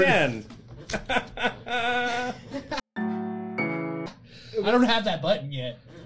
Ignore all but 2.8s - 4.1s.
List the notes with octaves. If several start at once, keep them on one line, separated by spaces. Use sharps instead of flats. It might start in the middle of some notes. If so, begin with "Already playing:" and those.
A2 F#3 A6
C#3 E3 C#7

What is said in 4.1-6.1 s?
don't have that button yet.